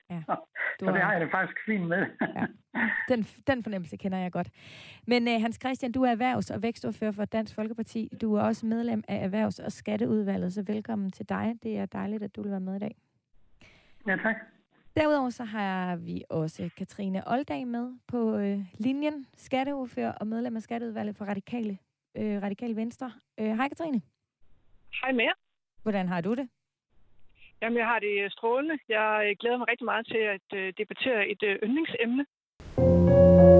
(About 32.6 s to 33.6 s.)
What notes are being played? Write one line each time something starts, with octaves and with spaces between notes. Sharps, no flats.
F2 C5
F2 C#5
F3 C#5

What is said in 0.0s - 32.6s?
Ja, så det har jeg det faktisk fint med. ja. den, den fornemmelse kender jeg godt. Men uh, Hans Christian, du er erhvervs- og vækstordfører for Dansk Folkeparti. Du er også medlem af Erhvervs- og Skatteudvalget, så velkommen til dig. Det er dejligt, at du vil være med i dag. Ja, tak. Derudover så har vi også Katrine Oldag med på øh, linjen, skatteordfører og medlem af Skatteudvalget for Radikale, øh, Radikale Venstre. Øh, hej Katrine. Hej med Hvordan har du det? Jamen, jeg har det strålende. Jeg øh, glæder mig rigtig meget til at øh, debattere et øh, yndlingsemne.